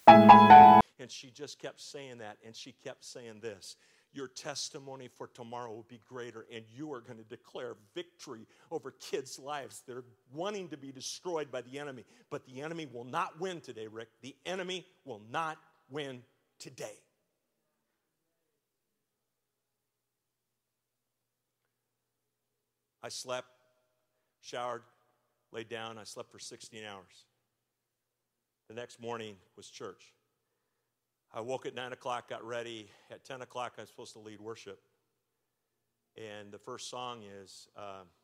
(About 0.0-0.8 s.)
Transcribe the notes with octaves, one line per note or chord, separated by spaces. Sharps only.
A2 G#3 E5 G#5
G#5 B5
F#5 A5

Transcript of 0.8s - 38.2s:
And she just kept saying that, and she kept saying this your testimony for tomorrow will be greater, and you are going to declare victory over kids' lives that are wanting to be destroyed by the enemy. But the enemy will not win today, Rick. The enemy will not win today. I slept, showered, laid down. I slept for 16 hours. The next morning was church. I woke at 9 o'clock, got ready. At 10 o'clock, I was supposed to lead worship. And the first song is uh,